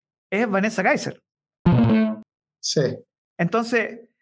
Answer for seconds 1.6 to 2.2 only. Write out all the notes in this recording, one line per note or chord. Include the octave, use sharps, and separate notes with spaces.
F3
B2
A#3
A#2
A3